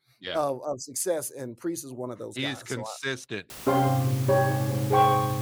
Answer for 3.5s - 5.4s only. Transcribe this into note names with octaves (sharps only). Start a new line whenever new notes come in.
C3 C#4 G4 C5 F5 C6
G#2
A#2
G#2 D#4 G4 C#5
G#2
G#2
G#4 C5 G5 C#6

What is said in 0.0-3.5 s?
Yeah. of, of success. And Priest is one of those He's guys. So I- consistent.